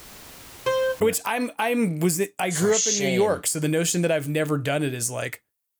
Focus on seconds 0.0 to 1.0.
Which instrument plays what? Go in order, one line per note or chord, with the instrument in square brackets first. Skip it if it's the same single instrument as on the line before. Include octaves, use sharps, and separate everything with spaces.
[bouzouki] C5